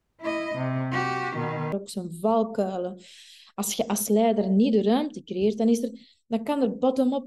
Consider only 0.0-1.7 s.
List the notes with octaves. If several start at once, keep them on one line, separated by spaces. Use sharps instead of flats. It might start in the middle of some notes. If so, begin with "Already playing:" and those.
E4 D#5
C3
F#4 G4
B2 D#3